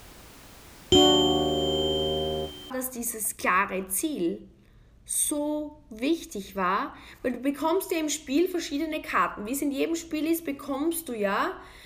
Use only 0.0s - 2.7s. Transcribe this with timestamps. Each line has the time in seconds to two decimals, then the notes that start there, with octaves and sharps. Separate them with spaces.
0.92 D#2 D4 F#4 G7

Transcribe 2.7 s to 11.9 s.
dass dieses klare Ziel so wichtig war, weil du bekommst ja im Spiel verschiedene Karten. Wie es in jedem Spiel ist, bekommst du ja